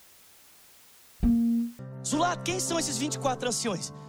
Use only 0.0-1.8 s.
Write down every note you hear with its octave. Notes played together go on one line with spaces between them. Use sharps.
A#3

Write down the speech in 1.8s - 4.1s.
Zulá, quem são esses 24 anciões?